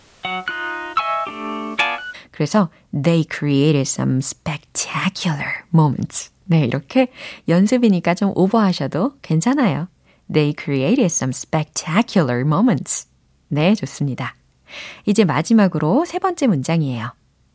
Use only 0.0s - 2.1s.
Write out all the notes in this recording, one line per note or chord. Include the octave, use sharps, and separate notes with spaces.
F#3 F#5
D#4 F4 F#6
D#5 E5 G#5 C#6 E6
A3 D4 G4
B3 F4 D5 G#5 A5
F#6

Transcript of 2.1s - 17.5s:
그래서 they created some spectacular moments. 네, 이렇게 연습이니까 좀 오버하셔도 괜찮아요. They created some spectacular moments. 네, 좋습니다. 이제 마지막으로 세 번째 문장이에요.